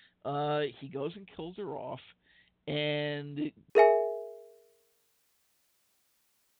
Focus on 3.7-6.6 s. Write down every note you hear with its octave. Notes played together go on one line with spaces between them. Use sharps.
G#4 A#4 E5 G#5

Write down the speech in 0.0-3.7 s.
uh, he goes and kills her off, and it